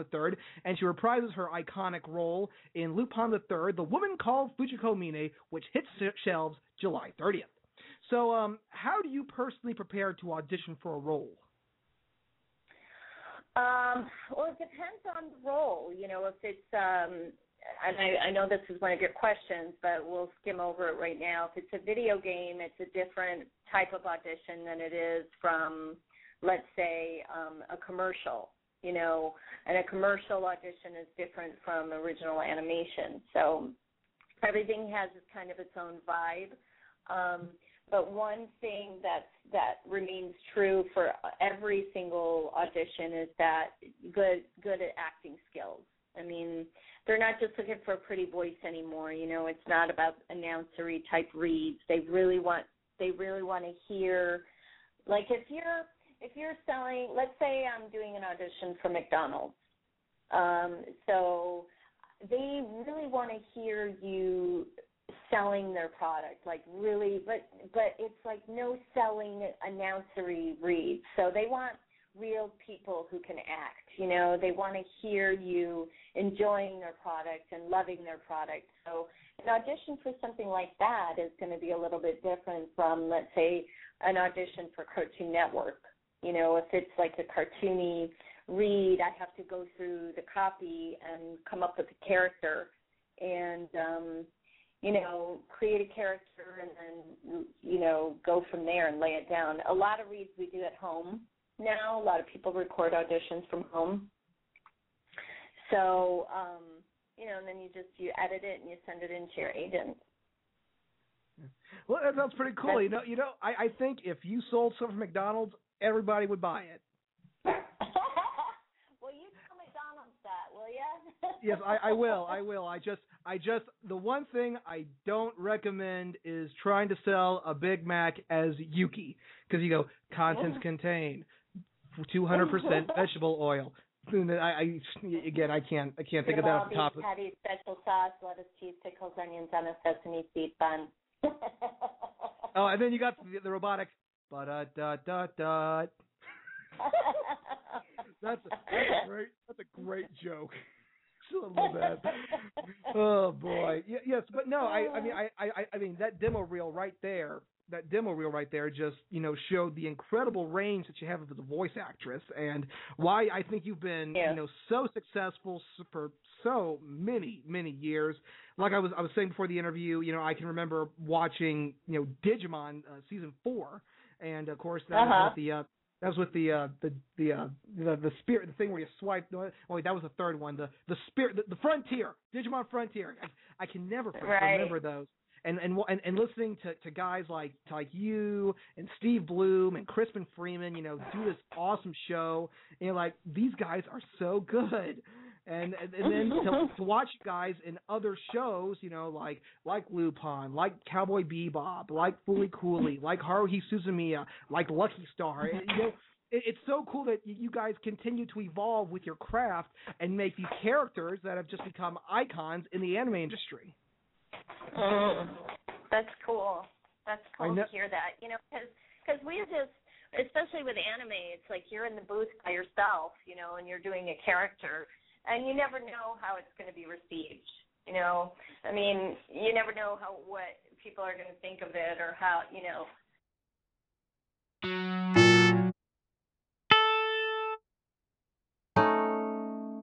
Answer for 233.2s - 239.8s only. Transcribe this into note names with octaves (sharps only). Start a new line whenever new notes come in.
F#3
A#2 A4
A4
A3 C#4 D#4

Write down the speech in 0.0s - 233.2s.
Third, and she reprises her iconic role in Lupin the Third, The Woman Called Fujiko Mine, which hits shelves July 30th. So, um, how do you personally prepare to audition for a role? Um, well, it depends on the role. You know, if it's um, and I, I know this is one of your questions, but we'll skim over it right now. If it's a video game, it's a different type of audition than it is from, let's say, um, a commercial. You know, and a commercial audition is different from original animation. So everything has kind of its own vibe. Um, but one thing that that remains true for every single audition is that good good at acting skills. I mean, they're not just looking for a pretty voice anymore. You know, it's not about announcery type reads. They really want they really want to hear like if you're if you're selling let's say I'm doing an audition for McDonald's. Um so they really want to hear you selling their product like really but but it's like no selling announcery reads. So they want real people who can act you know? They want to hear you enjoying their product and loving their product. So an audition for something like that is going to be a little bit different from let's say an audition for cartoon network. You know if it's like a cartoony read i have to go through the copy and come up with a character. And um you know, create a character and then, you know, go from there and lay it down. A lot of reads we do at home now. A lot of people record auditions from home. So, um, you know, and then you just you edit it and you send it into your agent. Well, that sounds pretty cool. You know, you know, I, I think if you sold something from McDonald's, everybody would buy it. well, you tell McDonald's that, will you? yes, I, I will. I will. I just, I just, the one thing I don't recommend is trying to sell a Big Mac as Yuki because you go contents oh. contain 200% vegetable oil. And I, I, again, I can't, I can't think of that off the top of. Patty, special sauce, lettuce, cheese, pickles, onions on a sesame seed bun. oh, and then you got the, the robotic. Ba da da da da. that's a, that's a great that's a great joke. I love that. oh boy, yes, but no, I I mean I I I mean that demo reel right there. That demo reel right there just you know showed the incredible range that you have as a voice actress and why I think you've been Yeah. you know so successful for so many many years. Like I was I was saying before the interview, you know I can remember watching you know Digimon uh, season four, and of course that Uh-huh. was the uh, that was with the uh the the uh the the spirit the thing where you swipe. No oh wait that was the third one the the spirit the, the frontier Digimon Frontier. I, I can never Right. remember those. And and and and listening to to guys like to like you and Steve Blum and Crispin Freeman you know do this awesome show. And you're like these guys are so good and and, and then to, to watch guys in other shows, you know, like like Lupin, like Cowboy Bebop, like Fooly Cooly, like Haruhi Suzumiya, like Lucky Star. And, you know, it, it's so cool that you guys continue to evolve with your craft and make these characters that have just become icons in the anime industry. Mm, that's cool. That's cool know- to hear that. You know, because cause we just, especially with anime, it's like you're in the booth by yourself, you know, and you're doing a character, and you never know how it's going to be received. You know, I mean, you never know how what people are going to think of it or how you know